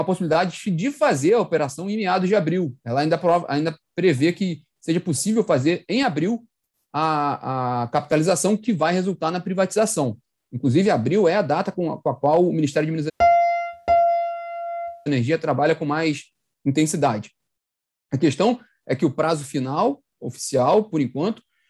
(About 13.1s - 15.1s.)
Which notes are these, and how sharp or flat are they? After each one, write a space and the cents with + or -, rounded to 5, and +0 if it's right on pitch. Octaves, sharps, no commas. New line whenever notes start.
F5 -25
F5 -35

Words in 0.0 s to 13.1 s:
possibilidade de fazer a operação em meados de abril. Ela ainda, ainda prevê que seja possível fazer em abril a, a capitalização que vai resultar na privatização. Inclusive, abril é a data com a, com a qual o Ministério de Minas e